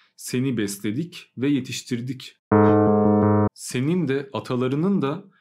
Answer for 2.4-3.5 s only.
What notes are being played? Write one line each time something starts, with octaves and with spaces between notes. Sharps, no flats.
G#2 A4
G#2
G#2
G#2
G#2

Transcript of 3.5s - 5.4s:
Senin de atalarının da